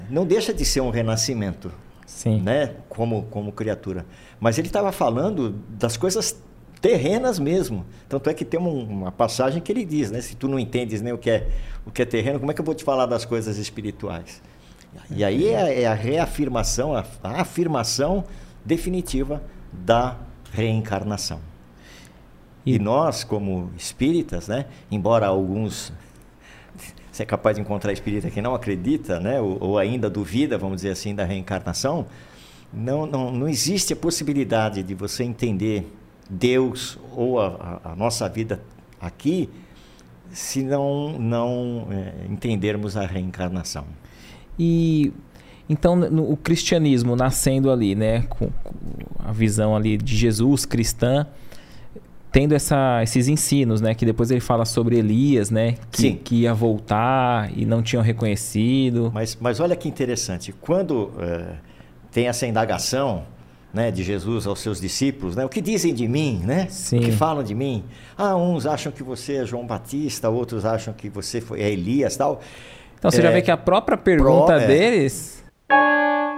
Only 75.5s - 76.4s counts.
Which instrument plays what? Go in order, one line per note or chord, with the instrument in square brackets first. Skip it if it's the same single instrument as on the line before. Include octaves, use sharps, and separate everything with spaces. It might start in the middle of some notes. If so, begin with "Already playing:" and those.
[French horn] D4 [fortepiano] C#5 G#5 [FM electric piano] G#6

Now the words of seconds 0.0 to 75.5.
Não deixa de ser um renascimento. Sim. Né? Como, como criatura. Mas ele estava falando das coisas terrenas mesmo. Tanto é que tem uma passagem que ele diz, né? Se tu não entendes nem o que é, o que é terreno, como é que eu vou te falar das coisas espirituais? E aí é, é a reafirmação, a, a afirmação definitiva da reencarnação. E, nós, como espíritas, né, embora alguns você é capaz de encontrar espírita que não acredita, né, ou, ou, ainda duvida, vamos dizer assim, da reencarnação, não, não, não existe a possibilidade de você entender Deus ou a, a, nossa vida aqui se não, não é, entendermos a reencarnação. E então no, o cristianismo nascendo ali, né, com, com a visão ali de Jesus cristã, tendo essa, esses ensinos, né? Que depois ele fala sobre Elias, né? Que, Sim. que ia voltar e não tinham reconhecido. Mas, mas olha que interessante. Quando é, tem essa indagação né, de Jesus aos seus discípulos, né? O que dizem de mim, né? Sim. O que falam de mim? Ah, uns acham que você é João Batista, outros acham que você foi, é Elias tal. Então você é, já vê que a própria pergunta pro, é, deles...